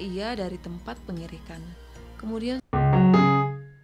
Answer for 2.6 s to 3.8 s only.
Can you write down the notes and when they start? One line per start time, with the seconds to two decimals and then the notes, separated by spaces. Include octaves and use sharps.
2.73 C#2
2.93 F#3
3.14 C#3 G#4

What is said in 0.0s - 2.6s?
ia dari tempat pengirikan. Kemudian